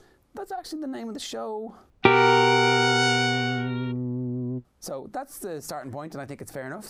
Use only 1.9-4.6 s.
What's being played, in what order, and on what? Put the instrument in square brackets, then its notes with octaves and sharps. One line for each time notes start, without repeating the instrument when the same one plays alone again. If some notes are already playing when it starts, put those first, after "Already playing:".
[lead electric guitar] B2 [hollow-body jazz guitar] G4 [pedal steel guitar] A#4 [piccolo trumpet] F#5